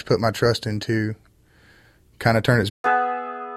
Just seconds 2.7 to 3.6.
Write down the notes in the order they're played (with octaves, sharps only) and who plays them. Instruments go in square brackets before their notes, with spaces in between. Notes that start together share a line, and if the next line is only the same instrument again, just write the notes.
[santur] B3 G#4 E5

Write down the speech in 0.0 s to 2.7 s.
put my trust into kind of turned its